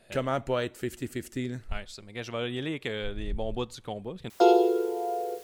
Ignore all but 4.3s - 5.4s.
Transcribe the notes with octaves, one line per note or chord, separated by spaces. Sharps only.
F4 F#4 G#4 A4 B4 F5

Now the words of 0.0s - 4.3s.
Comment pas être 50-50 là? Ouais, c'est ça. Mais gars, je vais y aller avec euh, des bons bouts du combat, parce qu'il